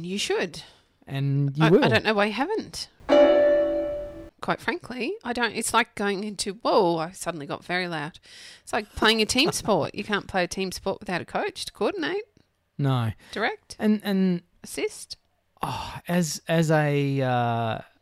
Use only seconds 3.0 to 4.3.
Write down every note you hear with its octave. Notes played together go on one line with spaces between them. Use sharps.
C#4 E4 F#4 A#4 D5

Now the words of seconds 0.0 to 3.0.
You should. and you I, will. I don't know why you haven't.